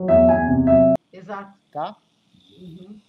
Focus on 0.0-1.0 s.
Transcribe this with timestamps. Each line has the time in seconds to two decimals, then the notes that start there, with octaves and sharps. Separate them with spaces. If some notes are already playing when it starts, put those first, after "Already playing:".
Already playing: F#3
0.08 E2 E5
0.29 E2 G#5
0.47 C3
0.67 F#3 E5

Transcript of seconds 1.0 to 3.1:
exato. Tá? Uhum.